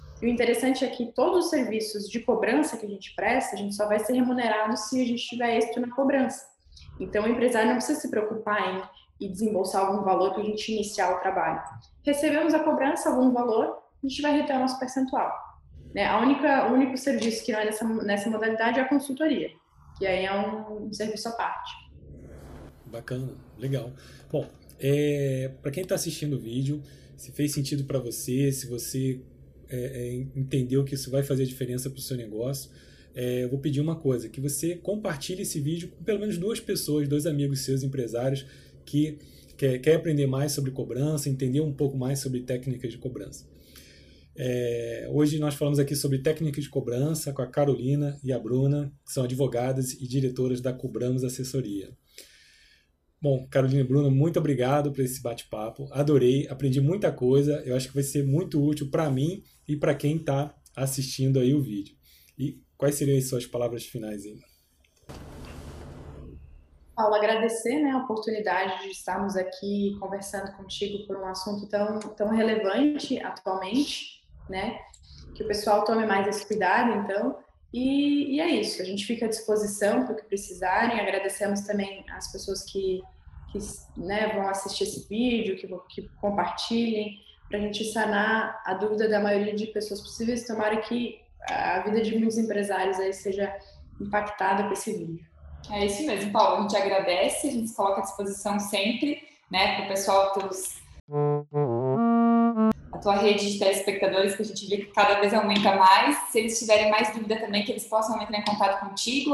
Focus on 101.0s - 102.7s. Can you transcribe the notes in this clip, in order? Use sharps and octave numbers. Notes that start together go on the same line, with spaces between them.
D3
D3
A#2
C3
A#3
A3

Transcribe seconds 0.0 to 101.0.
E o interessante é que todos os serviços de cobrança que a gente presta, a gente só vai ser remunerado se a gente tiver êxito na cobrança. Então, o empresário não precisa se preocupar em, em desembolsar algum valor para a gente iniciar o trabalho. Recebemos a cobrança, algum valor, a gente vai reter o nosso percentual. Né? A única, o único serviço que não é nessa, nessa modalidade é a consultoria, que aí é um, um serviço à parte. Bacana, legal. Bom, é, para quem está assistindo o vídeo, se fez sentido para você, se você é, é, entendeu que isso vai fazer diferença para o seu negócio, é, eu vou pedir uma coisa: que você compartilhe esse vídeo com pelo menos duas pessoas, dois amigos seus empresários que quer, quer aprender mais sobre cobrança, entender um pouco mais sobre técnicas de cobrança. É, hoje nós falamos aqui sobre técnicas de cobrança com a Carolina e a Bruna, que são advogadas e diretoras da Cobramos Assessoria. Bom, Carolina e Bruno, muito obrigado por esse bate-papo. Adorei, aprendi muita coisa. Eu acho que vai ser muito útil para mim e para quem está assistindo aí o vídeo. E quais seriam as suas palavras finais aí? Paulo, agradecer né, a oportunidade de estarmos aqui conversando contigo por um assunto tão, tão relevante atualmente, né? Que o pessoal tome mais esse cuidado, então. E, e, é isso, a gente fica à disposição para o que precisarem. Agradecemos também as pessoas que, que né, vão assistir esse vídeo, que, que compartilhem, para a gente sanar a dúvida da maioria de pessoas possíveis. Tomara que a vida de muitos empresários aí seja impactada por esse vídeo. É isso mesmo, Paulo. A gente agradece, a gente se coloca à disposição sempre, né, para o pessoal, teus